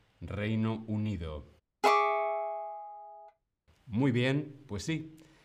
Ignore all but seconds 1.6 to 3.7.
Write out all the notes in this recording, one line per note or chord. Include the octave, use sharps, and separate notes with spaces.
G#4 E5 C#6 D6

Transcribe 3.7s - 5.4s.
Muy bien, pues sí.